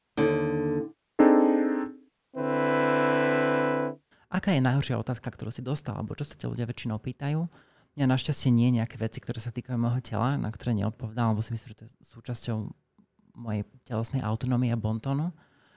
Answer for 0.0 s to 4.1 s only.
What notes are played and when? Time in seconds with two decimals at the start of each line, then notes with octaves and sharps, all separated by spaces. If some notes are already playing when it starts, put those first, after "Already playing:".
0.17 D#2 D3
1.19 C4 D4 D#4 G#4 A4
2.36 D3 C4 E4 B4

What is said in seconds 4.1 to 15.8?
aká je najhoršia otázka, ktorú si dostal, alebo čo sa ťa ľudia väčšinou pýtajú. Mňa našťastie nie nejaké veci, ktoré sa týkajú môjho tela, na ktoré neodpovedám, lebo si myslím, že to je súčasťou mojej telesnej autonómie a bontónu.